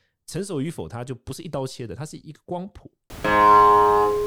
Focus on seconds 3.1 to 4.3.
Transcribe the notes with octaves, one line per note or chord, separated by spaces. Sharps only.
G#2